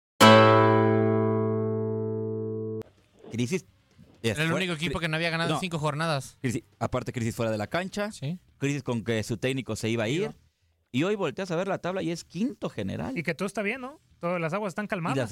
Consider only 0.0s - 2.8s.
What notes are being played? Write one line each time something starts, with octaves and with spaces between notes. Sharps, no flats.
A2 A3 E4 G4 E5 F#5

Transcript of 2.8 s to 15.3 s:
Crisis. Era el único equipo que no había ganado cinco jornadas. aparte, crisis fuera de la cancha. Sí crisis con que su técnico se iba a ir. Y hoy volteas a ver la tabla y es quinto general. Y que todo está bien, ¿no? Todas las aguas están calmadas. Y las